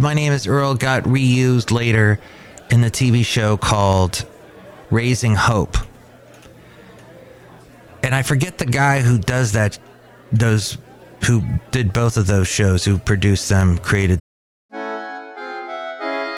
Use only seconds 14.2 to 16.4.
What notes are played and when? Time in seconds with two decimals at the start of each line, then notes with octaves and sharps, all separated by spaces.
14.72 A3 C#4 E4 A4 F#5 G#5
15.36 C4 F4 G#4 F5 G5
15.67 E5 F#5
16.00 C#4 E4 G#4 D#5 F5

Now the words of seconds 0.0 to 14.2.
My Name is Earl got reused later in the TV show called Raising Hope. And I forget the guy who does that, those who did both of those shows, who produced them, created